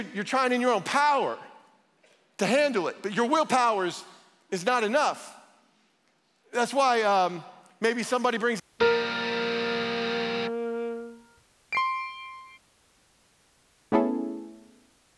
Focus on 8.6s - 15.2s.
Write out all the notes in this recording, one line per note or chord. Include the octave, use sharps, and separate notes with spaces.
F3 G3 A#3 A#4
C6 C7 D7
A3 B3 C#4 E4 G#4 A4